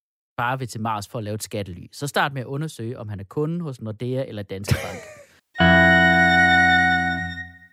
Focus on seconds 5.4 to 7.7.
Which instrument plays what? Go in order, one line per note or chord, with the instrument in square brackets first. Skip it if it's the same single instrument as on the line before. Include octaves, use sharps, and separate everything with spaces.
[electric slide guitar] F2 E4 [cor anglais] F#5 [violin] A#6